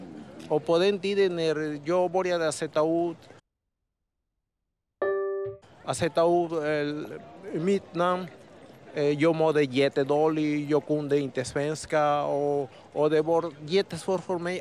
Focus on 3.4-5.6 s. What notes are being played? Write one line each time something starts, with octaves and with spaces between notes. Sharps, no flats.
G4 D5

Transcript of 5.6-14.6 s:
att sätta ut eh, mitt namn Eh, Jag mådde jättedåligt, jag kunde inte svenska och, och det var jättesvårt för mig.